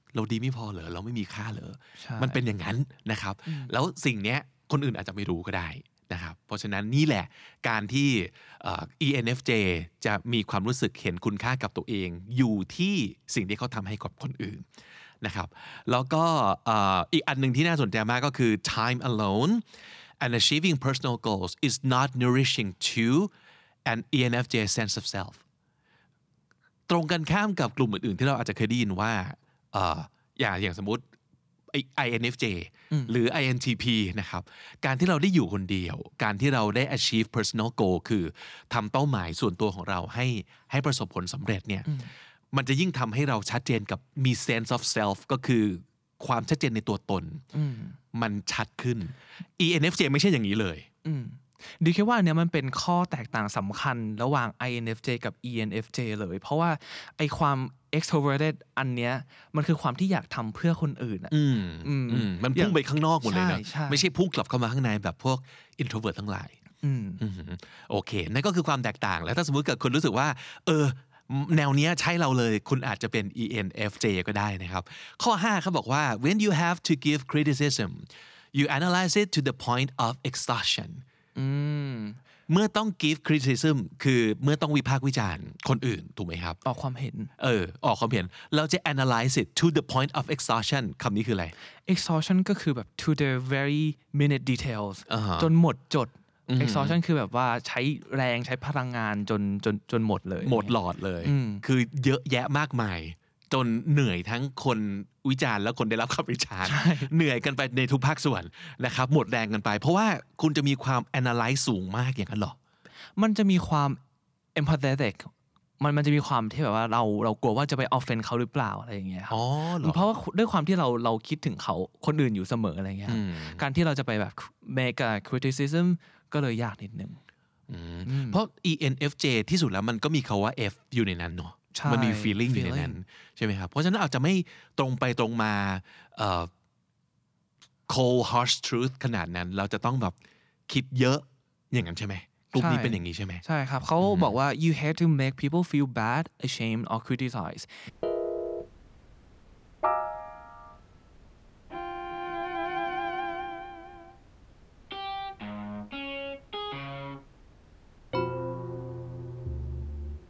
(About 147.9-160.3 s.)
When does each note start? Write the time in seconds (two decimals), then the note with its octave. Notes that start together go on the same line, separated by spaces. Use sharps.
148.03 F4 G#4 A#4 B4 D#5 E5
149.83 D#5 F5 G#5 A#5 D6 E6
151.71 F4 G5
154.92 G4
155.42 G#2
155.93 C#4
156.54 G#4
156.73 C#3
158.13 F2 B2 F#4 C5 B5
159.46 D2